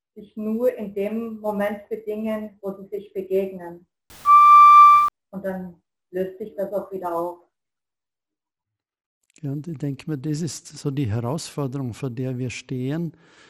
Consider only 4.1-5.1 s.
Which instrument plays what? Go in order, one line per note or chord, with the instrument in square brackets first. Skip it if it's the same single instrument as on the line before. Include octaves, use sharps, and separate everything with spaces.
[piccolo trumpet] D6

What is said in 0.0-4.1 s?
sich nur in dem Moment bedingen, wo sie sich begegnen.